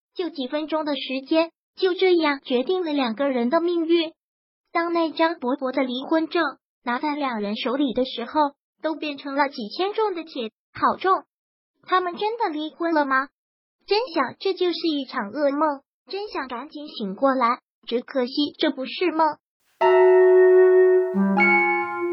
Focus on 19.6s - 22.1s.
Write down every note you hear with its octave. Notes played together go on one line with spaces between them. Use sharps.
F#4 E5 A5 A#5
G3
F4 G#5 F6 C#7